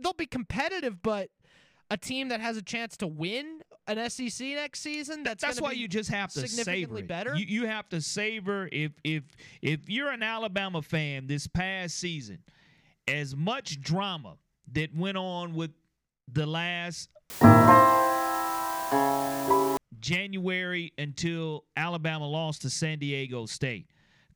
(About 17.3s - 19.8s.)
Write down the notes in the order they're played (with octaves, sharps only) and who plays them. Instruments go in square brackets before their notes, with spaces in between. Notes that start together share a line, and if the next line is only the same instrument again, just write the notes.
[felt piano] G#1 D#2 A#2 [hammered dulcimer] E4 G4 A#5
[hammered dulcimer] C5 A#5 [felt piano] F5 A5
[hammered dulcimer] C#3
[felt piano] G4 B5